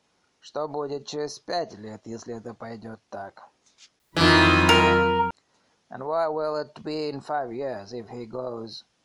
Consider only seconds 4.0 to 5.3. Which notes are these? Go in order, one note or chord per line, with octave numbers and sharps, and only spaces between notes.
F2 D#3 E3 F#3 F4 B5
A#4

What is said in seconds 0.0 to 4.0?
Что будет через пять лет, если это пойдет так?